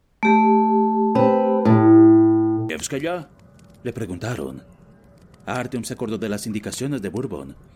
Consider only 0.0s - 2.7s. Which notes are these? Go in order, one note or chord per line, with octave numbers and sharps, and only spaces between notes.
A3 G4
C4 B4
A2